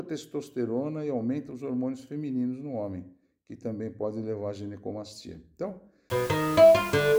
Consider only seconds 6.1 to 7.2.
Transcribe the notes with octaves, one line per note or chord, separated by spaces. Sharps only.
B2
D#3
E4
F4
D3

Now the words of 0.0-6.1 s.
a testosterona e aumenta os hormônios femininos no homem, que também pode levar a ginecomastia. Então,